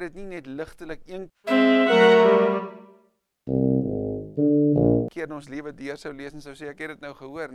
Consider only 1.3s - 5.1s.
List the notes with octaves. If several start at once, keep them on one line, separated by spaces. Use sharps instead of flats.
G#3 C4 E5
F#3 A3 A#4 F#5 A#5
G3
C2
G#1
D3
A#1